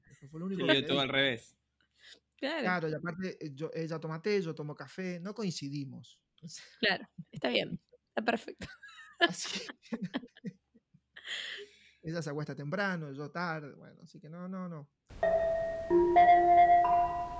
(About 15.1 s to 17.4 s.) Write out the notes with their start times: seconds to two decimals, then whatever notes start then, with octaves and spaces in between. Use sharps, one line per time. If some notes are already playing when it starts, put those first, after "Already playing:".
15.23 E5
15.90 F4
16.16 F5
16.57 F5
16.84 B5